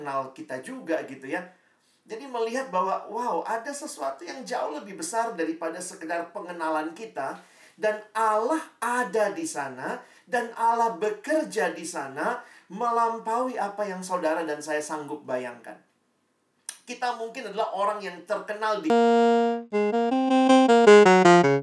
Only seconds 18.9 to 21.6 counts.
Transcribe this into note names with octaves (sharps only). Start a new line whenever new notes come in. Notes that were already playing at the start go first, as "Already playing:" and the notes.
Already playing: A#3
G#3
A#3
C4
C4
C4
A#3
G#3
F#3
F3
C#3